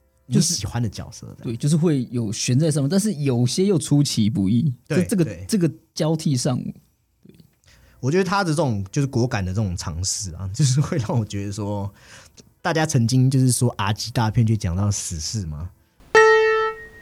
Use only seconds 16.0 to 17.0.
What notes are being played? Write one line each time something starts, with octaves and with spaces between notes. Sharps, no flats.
A4 A#6